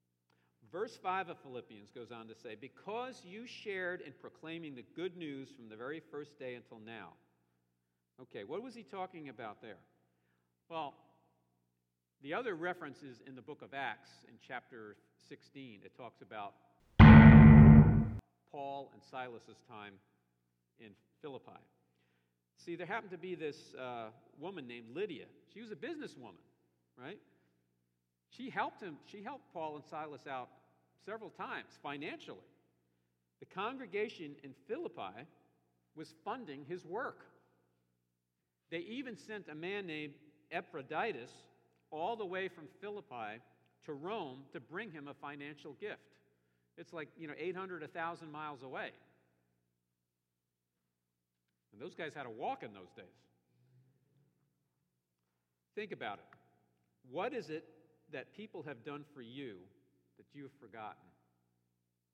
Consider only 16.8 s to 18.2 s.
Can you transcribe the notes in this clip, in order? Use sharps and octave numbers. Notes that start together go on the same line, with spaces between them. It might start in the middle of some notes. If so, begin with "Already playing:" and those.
G#1 D2 G2 A#2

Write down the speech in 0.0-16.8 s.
Verse 5 of Philippians goes on to say, Because you shared in proclaiming the good news from the very first day until now. Okay, what was he talking about there? Well, the other references in the book of Acts in chapter 16, it talks about